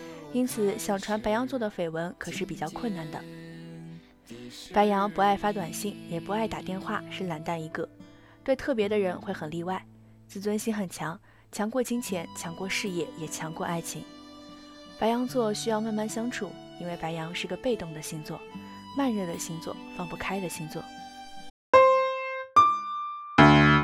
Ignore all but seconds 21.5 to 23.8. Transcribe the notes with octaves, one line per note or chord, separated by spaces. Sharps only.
C5
D6
D2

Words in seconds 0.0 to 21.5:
因此，想传白羊座的绯闻可是比较困难的。白羊不爱发短信，也不爱打电话，是懒蛋一个。对特别的人会很例外，自尊心很强，强过金钱，强过事业，也强过爱情。白羊座需要慢慢相处。因为白羊是个被动的星座，慢热的星座，放不开的星座。